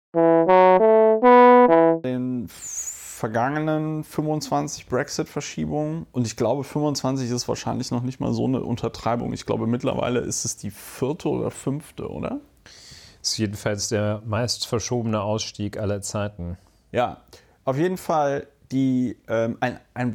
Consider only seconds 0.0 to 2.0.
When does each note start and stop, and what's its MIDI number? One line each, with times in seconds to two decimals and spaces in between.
0.15 0.42 52
0.47 0.76 54
0.80 1.15 57
1.23 1.64 59
1.68 1.93 52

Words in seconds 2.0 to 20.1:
den vergangenen 25 Brexit-Verschiebungen, und ich glaube, 25 ist wahrscheinlich noch nicht mal so eine Untertreibung. Ich glaube, mittlerweile ist es die vierte oder fünfte, oder? Ist jedenfalls der meist verschobene Ausstieg aller Zeiten. Ja, auf jeden Fall die, ähm, ein, ein